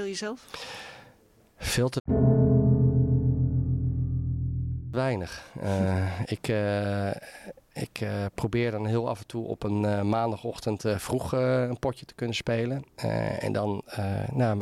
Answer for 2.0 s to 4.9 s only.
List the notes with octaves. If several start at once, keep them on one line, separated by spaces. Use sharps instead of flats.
E1 C3 G#3 A3